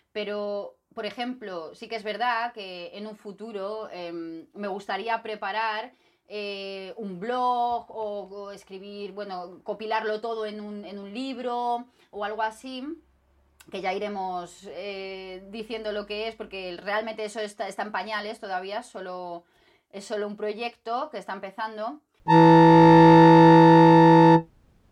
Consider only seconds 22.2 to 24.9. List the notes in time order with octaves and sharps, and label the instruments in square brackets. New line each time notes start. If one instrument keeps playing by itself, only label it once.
[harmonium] E3 A5 A#5